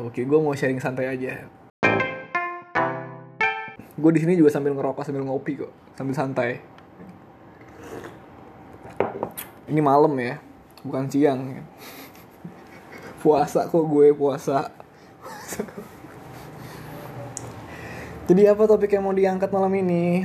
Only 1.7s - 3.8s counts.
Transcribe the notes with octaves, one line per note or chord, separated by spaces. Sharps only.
A1 G2 C4 G5 G#5
C5
F4
C3 E3 B3
A4 G5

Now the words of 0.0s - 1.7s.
Oke gue mau sharing santai aja.